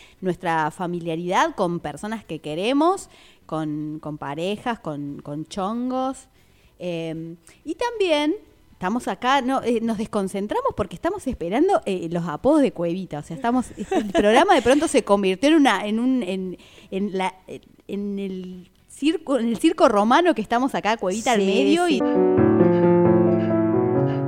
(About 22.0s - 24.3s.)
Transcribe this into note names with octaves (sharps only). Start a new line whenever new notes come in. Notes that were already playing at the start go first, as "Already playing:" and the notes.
Already playing: B3 D4
F#3
A2
F3
F3
A2
E4
E4
B2
C#3